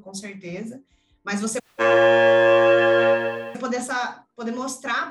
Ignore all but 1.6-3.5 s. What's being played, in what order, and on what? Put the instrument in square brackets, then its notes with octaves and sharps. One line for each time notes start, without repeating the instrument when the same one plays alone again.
[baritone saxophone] A#2 [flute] C#5